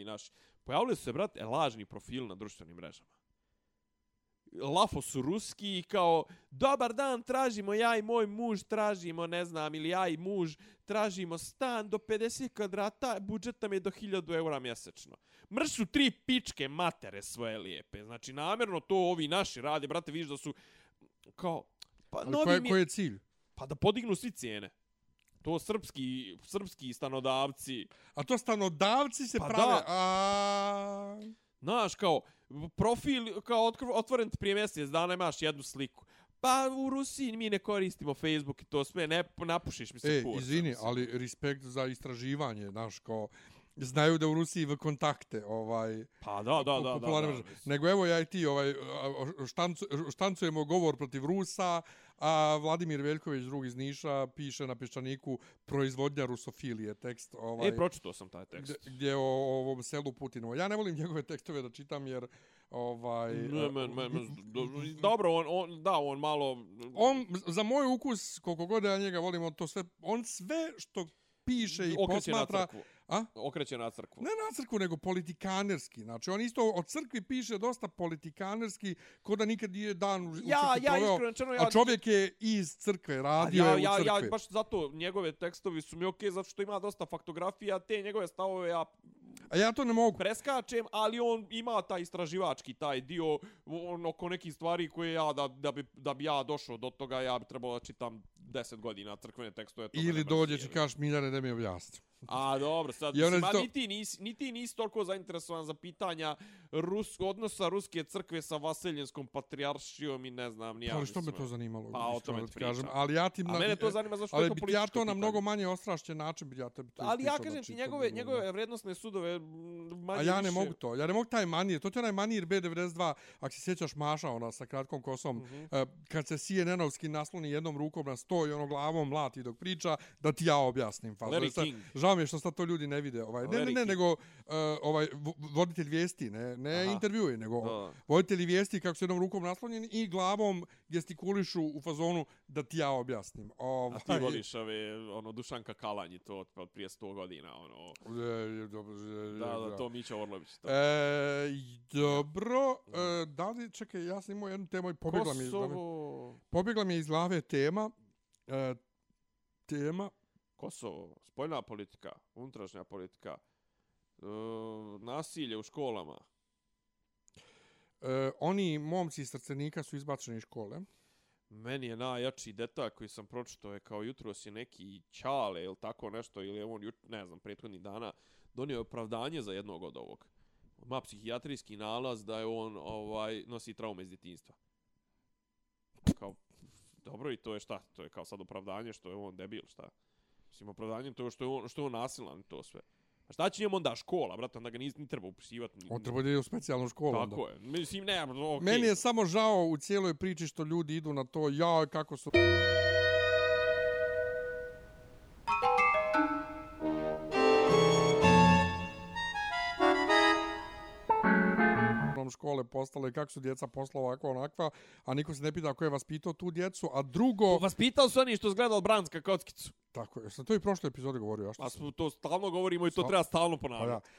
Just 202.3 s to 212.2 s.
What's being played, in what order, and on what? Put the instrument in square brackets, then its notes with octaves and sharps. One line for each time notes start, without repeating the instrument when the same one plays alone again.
[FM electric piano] F#2 E5 [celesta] F4 D7 [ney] B4 [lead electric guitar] D#5
[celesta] A#5 C#6 E6 D#7
B4 G5 G#5 C6
D6 C7 C#7 E7
D#5
D4 D#4 A5 E6 F#6
[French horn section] D#2 D#4
[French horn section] D2 D#4 A4 [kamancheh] C4 G4
[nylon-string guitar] C3 E3 G#4 [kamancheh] C#6
[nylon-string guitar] F2 B2 F3 [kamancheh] C#5 A5
[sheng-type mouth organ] A#5
G#5
F5 B5
D4 E4 F#4 F5
B5
E4 G#4 D#5 A#5 B5 D#6
[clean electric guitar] A4
F#3 G#3 A3 C#4
A3 F4 G#4
A#2 A3 G#4
D2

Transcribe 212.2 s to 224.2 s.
nam škole postale, kako su djeca posla ovako onakva, a niko se ne pita ko je vaspitao tu djecu, a drugo... Vaspitao su oni što zgledao Branska kockicu. Tako je, sam to i prošle epizode govorio, a što sam- smo to stalno govorimo i to Sa- treba stalno Pa da. ponavljati.